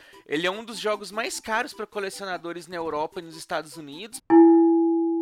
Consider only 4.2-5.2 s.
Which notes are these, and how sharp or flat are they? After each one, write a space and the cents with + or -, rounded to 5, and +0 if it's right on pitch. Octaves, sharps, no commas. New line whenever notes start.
E4 +15 G#5 +0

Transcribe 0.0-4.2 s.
ele é um dos jogos mais caros para colecionadores na Europa e nos Estados Unidos,